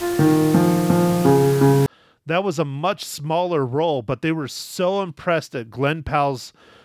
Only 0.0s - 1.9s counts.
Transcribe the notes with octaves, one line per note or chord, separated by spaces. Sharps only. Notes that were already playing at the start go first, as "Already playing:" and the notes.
Already playing: F4
D#3
F3
F3
C#3
C#3